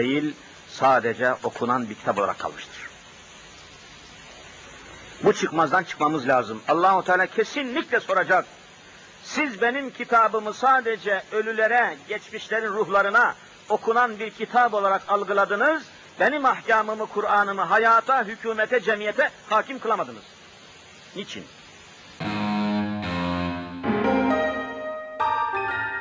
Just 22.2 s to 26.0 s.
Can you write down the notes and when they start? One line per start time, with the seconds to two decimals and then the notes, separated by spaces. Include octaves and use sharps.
22.21 E2 G#2
23.03 F2
23.83 D2 A#2 G#3
24.04 C4 A#4 G5
24.30 D#5
25.20 A5 A#5 D6 D#6 G6
25.53 G4 A6 D#7
25.68 F6 G6 A#6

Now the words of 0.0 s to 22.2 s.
değil, sadece okunan bir kitap olarak kalmıştır. Bu çıkmazdan çıkmamız lazım. Allahu Teala kesinlikle soracak. Siz benim kitabımı sadece ölülere, geçmişlerin ruhlarına okunan bir kitap olarak algıladınız. Benim ahkamımı, Kur'an'ımı hayata, hükümete, cemiyete hakim kılamadınız. Niçin?